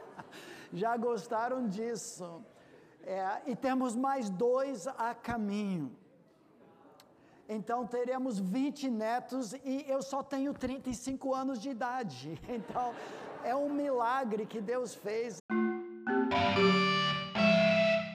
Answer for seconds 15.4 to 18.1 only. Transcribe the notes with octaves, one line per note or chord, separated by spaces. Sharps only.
A3 F4
A#3 C4 G4
E2 G2 D5 F5 B5
D2 F#3 G4 D5
C#2 F3 G#3 E5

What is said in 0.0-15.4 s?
Já gostaram disso? É, e temos mais dois a caminho. Então teremos 20 netos e eu só tenho 35 anos de idade. Então é um milagre que Deus fez